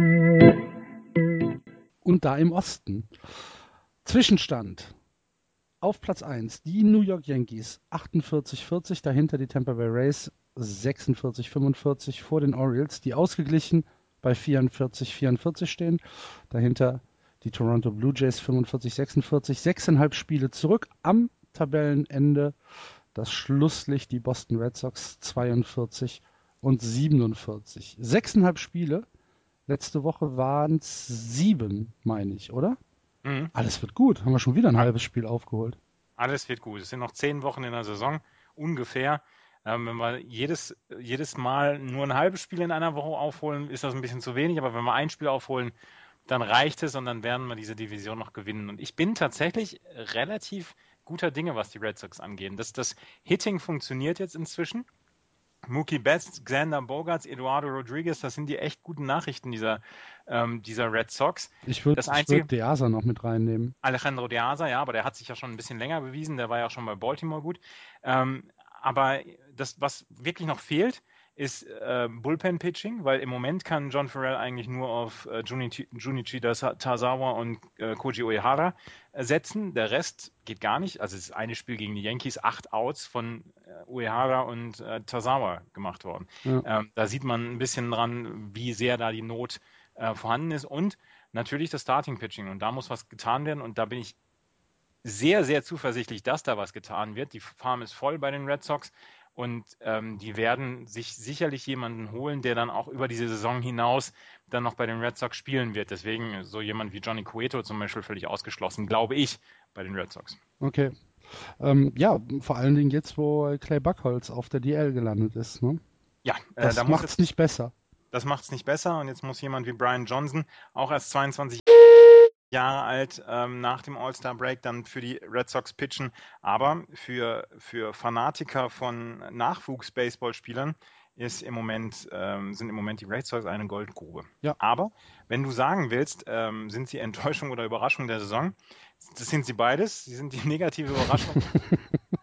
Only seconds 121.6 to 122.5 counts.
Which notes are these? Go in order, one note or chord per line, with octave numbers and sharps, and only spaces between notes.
A#4